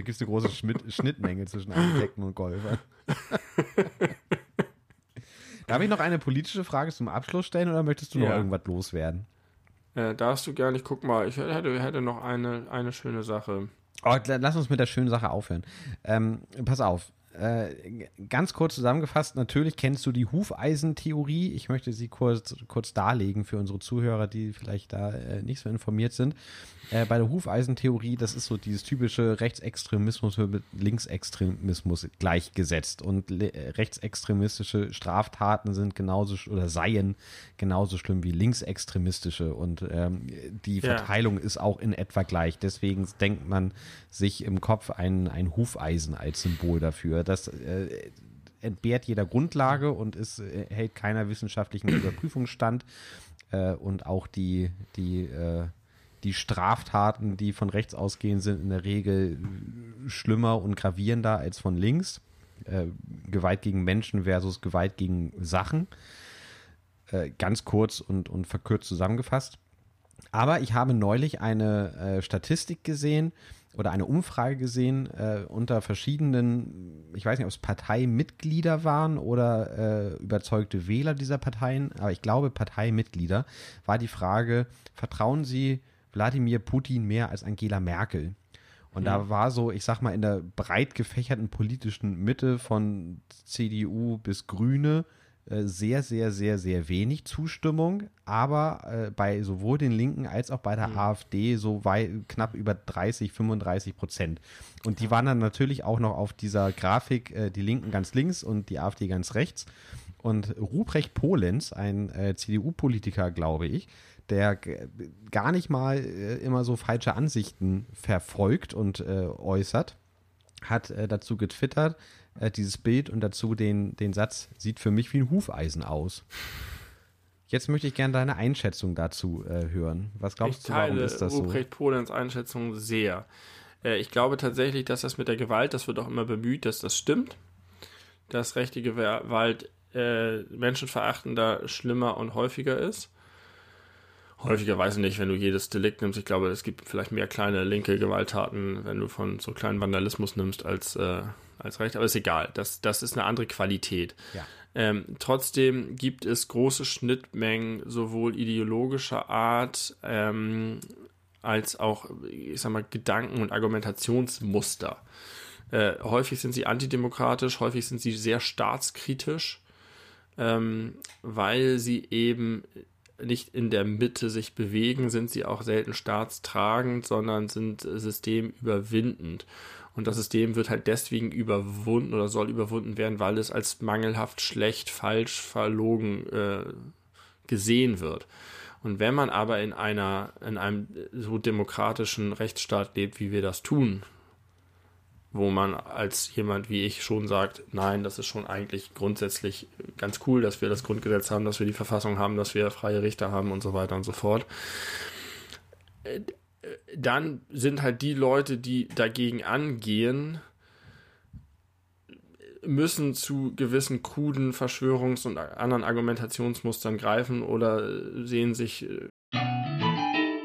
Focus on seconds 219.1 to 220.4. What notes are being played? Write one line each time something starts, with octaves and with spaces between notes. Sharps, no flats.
B2 C#4 D5 F#5
D2 E4
A#2 E3 A4 D5 B5
D4 G5 G#5
D#4 E4 G4 A4